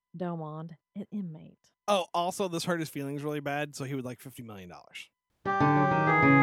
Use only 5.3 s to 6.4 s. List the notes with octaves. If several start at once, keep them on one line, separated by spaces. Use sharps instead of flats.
G3 G4
D3
F#3
D#3
E3 G#4
C#3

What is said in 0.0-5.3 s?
Domond an inmate. Oh, also, this hurt his feelings really bad, so he would like fifty million dollars.